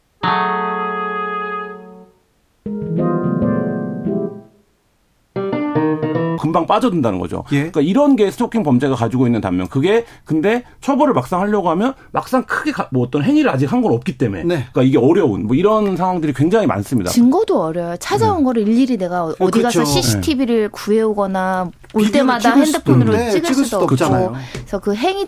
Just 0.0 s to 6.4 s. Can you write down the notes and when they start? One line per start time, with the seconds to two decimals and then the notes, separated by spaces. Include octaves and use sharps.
0.23 F#3 A3 G#4
2.66 G#3 A#4
2.82 D#3 E3
2.96 F3 G3 B3 F4 C5 D#5
3.23 C#3 F#3 G#3 A3 B3
3.42 A#2 G#3 A3 B3 C5 D5
4.03 F3 G#3 E4 G4
5.36 G3
5.52 D4
5.75 D#3
6.02 D#3
6.15 E3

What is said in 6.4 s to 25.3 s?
금방 빠져든다는 거죠. 예. 그러니까 이런 게 스토킹 범죄가 가지고 있는 단면. 그게 근데 처벌을 막상 하려고 하면 막상 크게 뭐 어떤 행위를 아직 한 건 없기 때문에 네. 그러니까 이게 어려운 뭐 이런 상황들이 굉장히 많습니다. 증거도 어려요. 찾아온 네. 거를 일일이 내가 어디 그렇죠. 가서 CCTV를 구해오거나 올 때마다 핸드폰으로 수, 네, 찍을, 수도, 수도 없고 그래서 그 행위